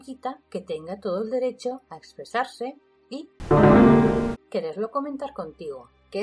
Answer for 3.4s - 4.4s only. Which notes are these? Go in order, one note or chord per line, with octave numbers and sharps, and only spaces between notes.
D3
G#2
D3
C3
A#3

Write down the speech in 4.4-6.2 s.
quererlo comentar contigo que